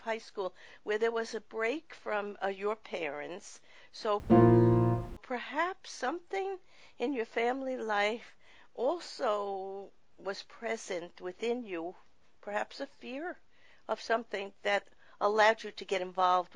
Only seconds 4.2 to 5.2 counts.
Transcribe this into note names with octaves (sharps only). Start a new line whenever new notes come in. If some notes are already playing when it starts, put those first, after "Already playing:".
A#2 F3 E4 F4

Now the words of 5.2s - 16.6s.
perhaps something in your family life also was present within you, perhaps a fear of something that allowed you to get involved